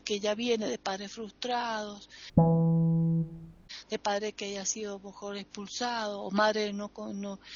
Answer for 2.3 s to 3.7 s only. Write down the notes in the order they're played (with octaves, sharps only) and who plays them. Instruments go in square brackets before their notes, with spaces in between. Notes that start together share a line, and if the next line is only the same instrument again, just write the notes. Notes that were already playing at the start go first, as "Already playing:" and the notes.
[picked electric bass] E3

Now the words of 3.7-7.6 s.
de padres que haya sido mejor expulsado, o madre no, no,